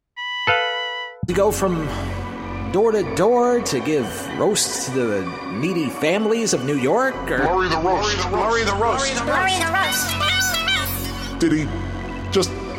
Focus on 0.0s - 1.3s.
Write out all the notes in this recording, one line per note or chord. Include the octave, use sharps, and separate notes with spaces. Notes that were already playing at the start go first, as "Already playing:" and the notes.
B5
A4 B4 F5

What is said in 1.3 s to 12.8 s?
he go from door to door to give roasts to the needy families of New York? Or Murray the Roast. Murray the Roast. Murray the roast. Did he just